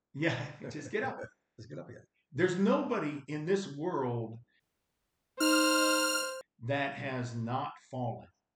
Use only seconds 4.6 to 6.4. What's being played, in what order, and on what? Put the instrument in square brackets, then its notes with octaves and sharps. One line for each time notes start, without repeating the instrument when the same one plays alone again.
[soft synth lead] D#4 [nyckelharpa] C5 [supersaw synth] F6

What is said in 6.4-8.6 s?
that has not fallen